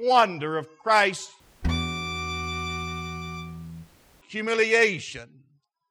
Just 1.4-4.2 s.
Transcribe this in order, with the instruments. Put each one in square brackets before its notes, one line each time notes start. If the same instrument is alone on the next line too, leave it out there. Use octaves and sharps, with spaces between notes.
[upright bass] E2 D4 [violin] F#4 D6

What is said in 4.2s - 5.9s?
humiliation.